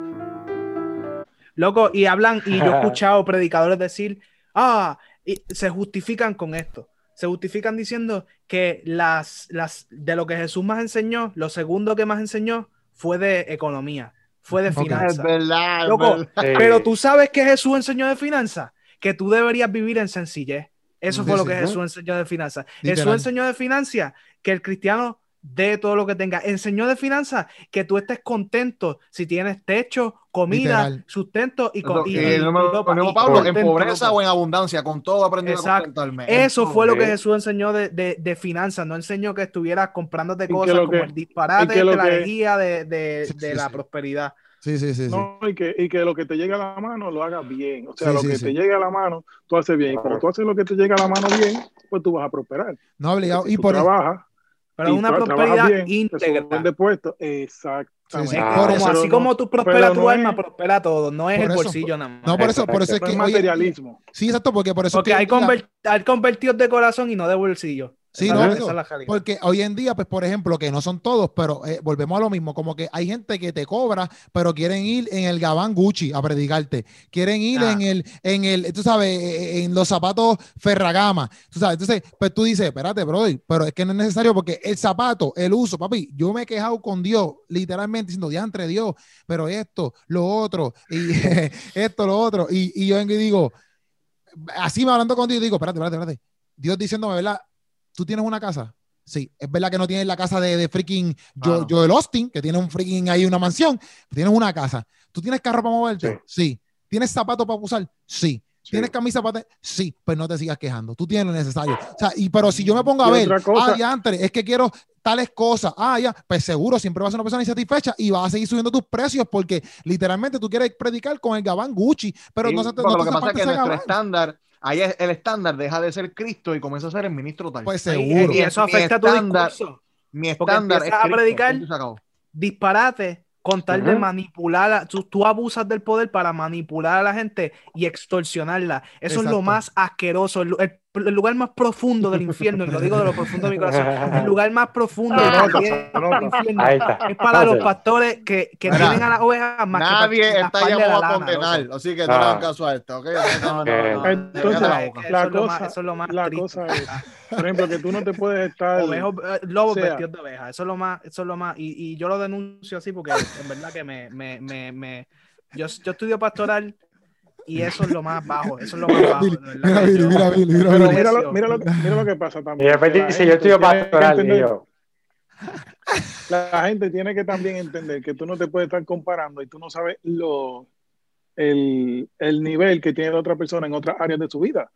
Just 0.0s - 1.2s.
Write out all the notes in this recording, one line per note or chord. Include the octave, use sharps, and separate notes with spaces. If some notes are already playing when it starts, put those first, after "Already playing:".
Already playing: E3 E4
A2
F4
E3
G4
A2
E3 E4
A2
D4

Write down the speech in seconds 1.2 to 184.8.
Loco, y hablan, y yo he escuchado predicadores decir, ah, y se justifican con esto. Se justifican diciendo que las, las, de lo que Jesús más enseñó, lo segundo que más enseñó fue de economía, fue de finanzas. Loco, pero tú sabes que Jesús enseñó de finanzas, que tú deberías vivir en sencillez eso fue lo que Jesús enseñó de finanzas. Jesús enseñó de finanzas que el cristiano dé todo lo que tenga. Enseñó de finanzas que tú estés contento si tienes techo, comida, sustento y, con, Pablo, en pobreza o en abundancia, con todo aprendido Eso fue lo que Jesús enseñó de, de, de finanzas. No enseñó que estuvieras comprándote cosas como el disparate de la energía de, de la prosperidad. Sí, sí, sí. y, que, y que lo que te llega a la mano lo hagas bien. O sea, lo que te llega a la mano, tú haces bien. Y cuando tú haces lo que te llega a la mano bien, pues tú vas a prosperar. No, obligado. Y por trabajas. Pero una prosperidad íntegra. De puesto. Exactamente. así como tú prosperas tu alma, prospera todo. No es el bolsillo nada más. No, por eso, por eso es que. materialismo. sí, exacto, porque por eso. Porque hay, hay convertidos de corazón y no de bolsillo. Sí, no, porque hoy en día, pues, por ejemplo, que no son todos, pero eh, volvemos a lo mismo, como que hay gente que te cobra, pero quieren ir en el gabán Gucci a predicarte, quieren ir en el, en el, tú sabes, e, e, en los zapatos Ferragama, tú sabes, entonces, pues tú dices, espérate, brother, pero es que no es necesario porque el zapato, el uso, papi, yo me he quejado con Dios, literalmente diciendo, entre Dios, pero esto, lo otro, y esto, lo otro, y, y yo vengo y digo, así me hablando con Dios, digo, espérate, espérate, espérate, Dios diciéndome, ¿verdad? ¿Tú tienes una casa? Sí, es verdad que no tienes la casa de, de freaking ah. Joel Austin, que tiene un freaking ahí una mansión, tienes una casa. ¿Tú tienes carro para moverte? Sí. ¿Tienes zapatos para usar? Sí. ¿Tienes camisa para Sí, pues no te sigas quejando. Tú tienes lo necesario. O sea, y pero si yo me pongo a ver, ah, ya antes, es que quiero tales cosas, ah, ya, pues seguro siempre vas a ser una persona insatisfecha y vas a seguir subiendo tus precios porque literalmente tú quieres predicar con el gabán Gucci, pero no se te no Lo que pasa es que nuestro estándar ahí el estándar deja de ser Cristo y comienza a ser el ministro tal. Pues seguro. Y, eso afecta a tu discurso. Mi estándar es a predicar disparate con tal de manipular, tú, tú, abusas del poder para manipular a la gente y extorsionarla. Eso es lo más asqueroso, el, el, lugar más profundo del infierno, y lo digo de lo profundo de mi corazón, el lugar más profundo del infierno es para los pastores que, que tienen a las ovejas más Nadie que está llamado a condenar, así que no le hagan caso a esto, ¿ok? Entonces, la, cosa, eso es lo más, la cosa es, por ejemplo, que tú no te puedes estar... Ovejos, eh, lobos vestidos de oveja, eso es lo más, eso es lo más, y, y yo lo denuncio así porque en verdad que me, me, me, me yo, yo estudio pastoral y eso es lo más bajo, eso es lo más bajo. Mira, mira, mira, mira, lo, mira, lo, mira lo que pasa también. Y después dice, yo estudio pastoral, La gente tiene que también entender que tú no te puedes estar comparando y tú no sabes lo, el, el nivel que tiene la otra persona en otras áreas de su vida.